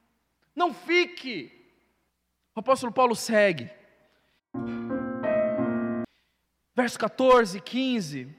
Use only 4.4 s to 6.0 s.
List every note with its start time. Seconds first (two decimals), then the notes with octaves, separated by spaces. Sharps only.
4.54 A#2
4.90 C4
5.23 A3 D#5
5.58 A#2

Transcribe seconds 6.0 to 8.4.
Verso 14, 15.